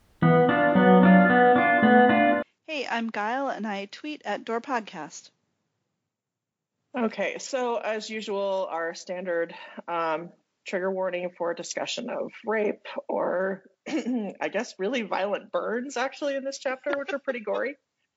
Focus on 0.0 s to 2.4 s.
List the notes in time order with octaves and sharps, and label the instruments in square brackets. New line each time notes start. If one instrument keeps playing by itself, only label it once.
[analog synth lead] E3 [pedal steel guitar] B3
[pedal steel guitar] D4 F4
[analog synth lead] F#3 [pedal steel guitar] B3
[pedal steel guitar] D4 F4
B3
D4 F4
[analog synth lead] A3 [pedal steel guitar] B3
[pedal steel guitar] D4 F4